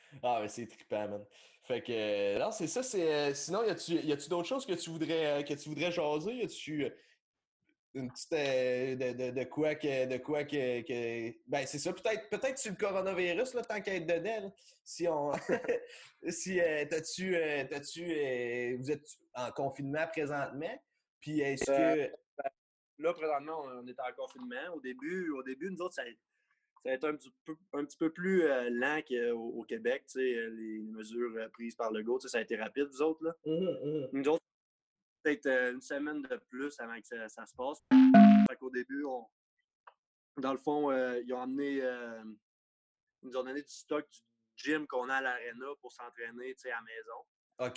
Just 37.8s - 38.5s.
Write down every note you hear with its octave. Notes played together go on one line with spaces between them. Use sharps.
C4
G#3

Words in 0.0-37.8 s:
Ah, mais c'est trippant, man. Fait que, euh, non, c'est ça. C'est, sinon, y a-tu d'autres choses que tu voudrais, euh, que tu voudrais jaser? Y a-tu euh, une petite. de, de, de, quoi que. De quoi que, que... Ben, c'est ça. Peut-être peut sur le coronavirus, là, tant qu'à être dedans. Si on. si. t'as-tu. t'as-tu vous êtes en confinement présentement? Puis est-ce que. Là, présentement, on est en confinement. Au début, au début nous autres, ça, ça a été un petit peu, un petit peu plus euh, lent qu'au au Québec, les mesures euh, prises par le GO. Ça a été rapide, vous autres. Là. Mmh, mmh. Nous autres, peut-être euh, une semaine de plus avant que ça, se passe.